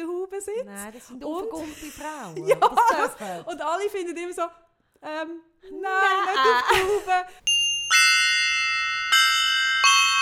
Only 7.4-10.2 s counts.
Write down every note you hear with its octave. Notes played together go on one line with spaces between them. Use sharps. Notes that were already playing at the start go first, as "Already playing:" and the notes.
F7
E6 F#6 A#6 C7 E7
E6 G6 C7 F#7
C#6 E7 G7